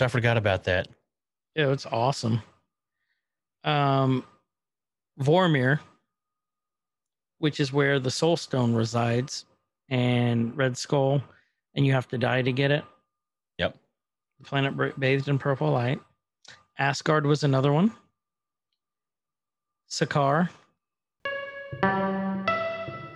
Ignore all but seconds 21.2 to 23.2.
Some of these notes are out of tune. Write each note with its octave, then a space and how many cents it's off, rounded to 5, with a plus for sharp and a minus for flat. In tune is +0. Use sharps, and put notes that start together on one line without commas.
C#5 +10
G3 -30
E5 +5